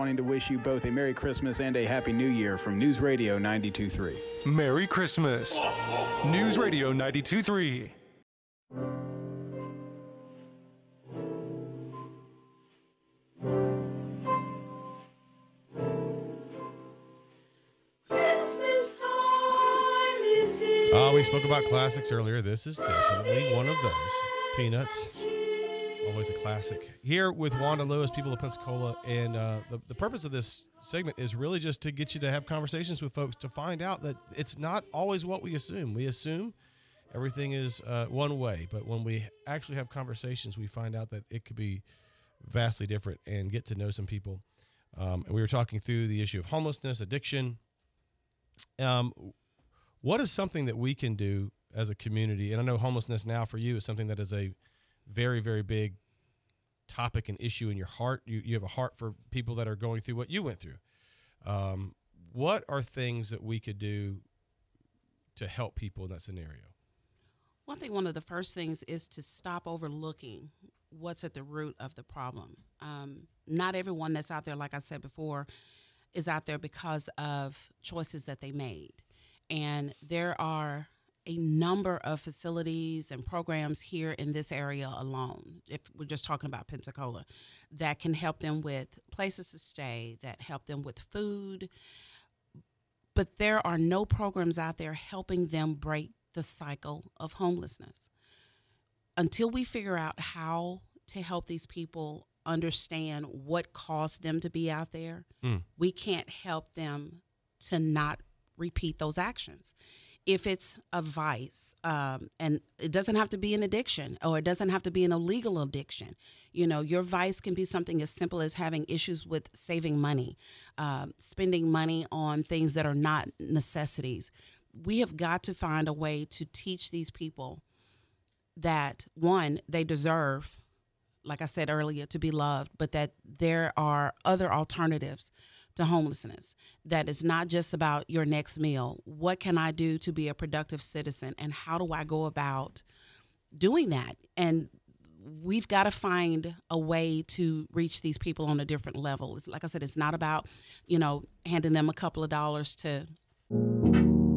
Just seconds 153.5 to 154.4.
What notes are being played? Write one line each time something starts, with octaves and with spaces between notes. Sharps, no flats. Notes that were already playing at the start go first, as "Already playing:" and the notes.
Already playing: A#2 F3 G#3
D#2 D#3 F#3 A#3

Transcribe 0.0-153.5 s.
wanting to wish you both a Merry Christmas and a Happy New Year from News Radio 92.3. Merry Christmas. News Radio 92.3. Uh, we spoke about classics earlier. This is definitely one of those. Peanuts, always a classic. Here with Wanda Lewis, people of Pensacola, and uh, the, the purpose of this segment is really just to get you to have conversations with folks to find out that it's not always what we assume. We assume everything is uh, one way, but when we actually have conversations, we find out that it could be vastly different and get to know some people. Um, and we were talking through the issue of homelessness, addiction. Um, what is something that we can do as a community? And I know homelessness now for you is something that is a very, very big topic and issue in your heart. You, you have a heart for people that are going through what you went through. Um, what are things that we could do to help people in that scenario? I think one of the first things is to stop overlooking what's at the root of the problem. Um, not everyone that's out there, like I said before, is out there because of choices that they made. And there are a number of facilities and programs here in this area alone, if we're just talking about Pensacola, that can help them with places to stay, that help them with food. But there are no programs out there helping them break the cycle of homelessness. Until we figure out how to help these people understand what caused them to be out there, Mm. we can't help them to not repeat those actions. If it's a vice, um, and it doesn't have to be an addiction or it doesn't have to be an illegal addiction. You know, your vice can be something as simple as having issues with saving money, um, spending money on things that are not necessities. We have got to find a way to teach these people that one, they deserve like I said earlier, to be loved, but that there are other alternatives to homelessness. That is not just about your next meal. What can I do to be a productive citizen? And how do I go about doing that? And we've got to find a way to reach these people on a different level. It's, like I said, it's not about, you know, handing them a couple of dollars to